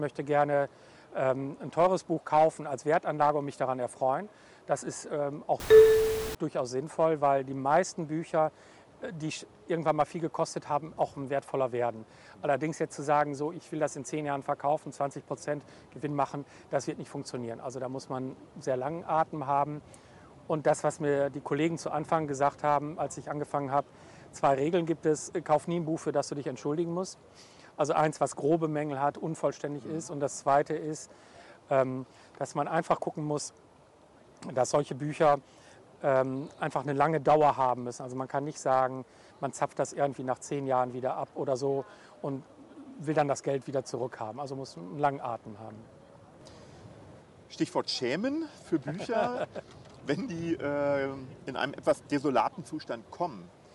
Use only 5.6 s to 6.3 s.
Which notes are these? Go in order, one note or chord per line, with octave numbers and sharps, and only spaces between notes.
A4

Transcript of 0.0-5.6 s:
möchte gerne ähm, ein teures Buch kaufen als Wertanlage und mich daran erfreuen. Das ist ähm, auch